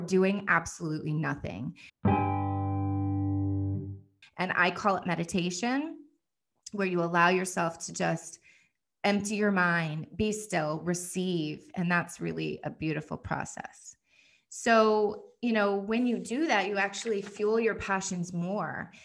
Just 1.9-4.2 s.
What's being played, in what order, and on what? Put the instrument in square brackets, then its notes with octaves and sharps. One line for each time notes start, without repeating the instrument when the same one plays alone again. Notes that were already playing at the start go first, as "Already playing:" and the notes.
[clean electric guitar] G2 D3 G4 G#5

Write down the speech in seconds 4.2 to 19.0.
And I call it meditation, where you allow yourself to just empty your mind, be still, receive. And that's really a beautiful process. So, you know, when you do that, you actually fuel your passions more.